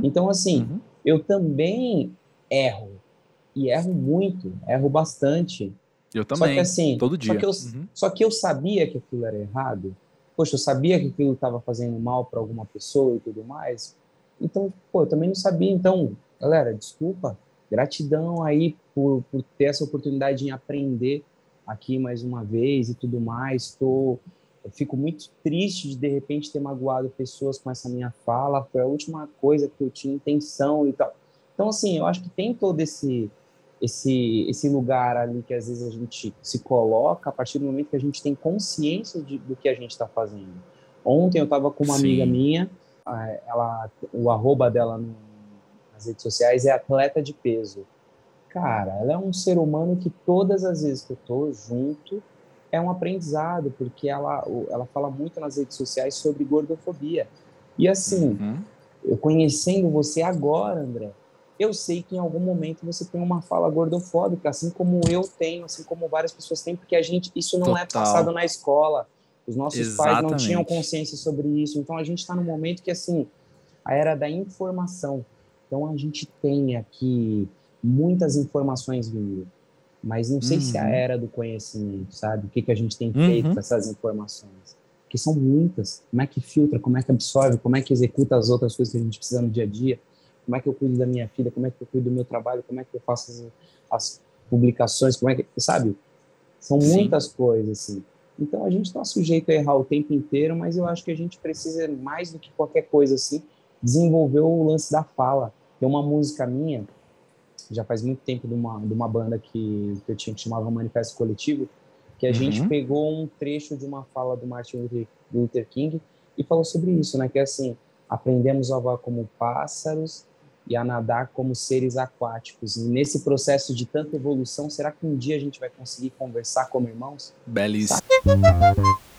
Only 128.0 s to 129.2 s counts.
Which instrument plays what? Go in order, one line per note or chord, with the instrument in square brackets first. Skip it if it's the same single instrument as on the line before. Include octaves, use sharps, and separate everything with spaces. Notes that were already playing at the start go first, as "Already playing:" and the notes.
[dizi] C5
[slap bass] G2 [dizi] C#5
[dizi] E5
[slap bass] F2
[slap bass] G2 [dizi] F5
[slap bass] G2
[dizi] C6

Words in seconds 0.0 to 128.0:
Então, assim, uhum. eu também erro, e erro muito, erro bastante. Eu também, só que, assim, todo dia. Só que, eu, uhum. só que eu sabia que aquilo era errado, poxa, eu sabia que aquilo estava fazendo mal para alguma pessoa e tudo mais, então, pô, eu também não sabia, então, galera, desculpa, gratidão aí por, por ter essa oportunidade de aprender aqui mais uma vez e tudo mais. Tô, eu fico muito triste de de repente ter magoado pessoas com essa minha fala. Foi a última coisa que eu tinha intenção e tal. Então, assim, eu acho que tem todo esse esse esse lugar ali que às vezes a gente se coloca a partir do momento que a gente tem consciência de, do que a gente está fazendo. Ontem eu estava com uma Sim. amiga minha, ela, o arroba dela no, nas redes sociais é atleta de peso. Cara, ela é um ser humano que todas as vezes que eu tô junto é um aprendizado, porque ela, ela fala muito nas redes sociais sobre gordofobia. E assim, uhum. eu conhecendo você agora, André, eu sei que em algum momento você tem uma fala gordofóbica, assim como eu tenho, assim como várias pessoas têm, porque a gente, isso não é Total. é passado na escola. Os nossos Exatamente. pais não tinham consciência sobre isso. Então a gente está no momento que, assim, a era da informação. Então a gente tem aqui muitas informações vindo, mas não sei uhum. se a uhum. era do conhecimento, sabe? O que, que a gente tem feito uhum. com essas informações. Que são muitas. Como é que filtra, como é que absorve, como é que executa as outras coisas que a gente precisa no dia a dia, como é que eu cuido da minha filha, como é que eu cuido do meu trabalho, como é que eu faço as, as publicações, como é que, sabe? São Sim. muitas coisas, assim. Então a gente está sujeito a errar o tempo inteiro, mas eu acho que a gente precisa, mais do que qualquer coisa assim, desenvolver o lance da fala. Tem uma música minha, já faz muito tempo, de uma, de uma banda que, que eu tinha que chamava Manifesto Coletivo, que a uhum. gente pegou um trecho de uma fala do Martin Luther King e falou sobre isso, né? Que é assim, aprendemos a voar como pássaros e a nadar como seres aquáticos. E nesse processo de tanta evolução, será que um dia a gente vai conseguir conversar como irmãos? Belíssimo.